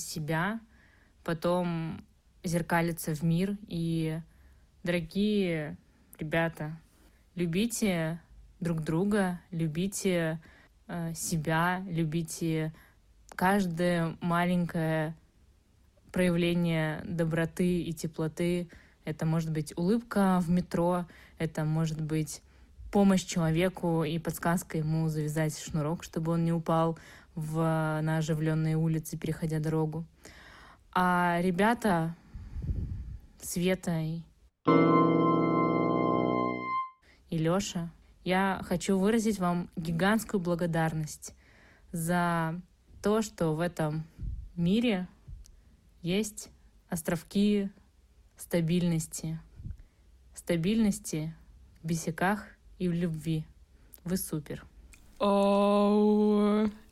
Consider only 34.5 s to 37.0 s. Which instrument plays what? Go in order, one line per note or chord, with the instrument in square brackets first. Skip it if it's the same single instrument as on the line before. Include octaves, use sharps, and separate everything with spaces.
[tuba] B1 [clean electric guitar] E3 [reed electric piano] C4 C#4 A#4 [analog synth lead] C6